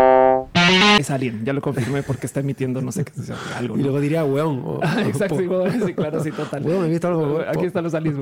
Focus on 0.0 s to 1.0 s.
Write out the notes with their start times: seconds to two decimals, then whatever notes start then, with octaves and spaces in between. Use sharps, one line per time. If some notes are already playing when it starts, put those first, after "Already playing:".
Already playing: C3
0.56 F3
0.68 F#3
0.81 G#3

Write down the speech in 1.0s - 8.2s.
Es alien. Ya lo confirmé porque está emitiendo no sé qué algo. Y ¿no? luego diría, weón. o- Ah, exacto, sí, claro, sí, total. Algo, Aquí po- están los aliens.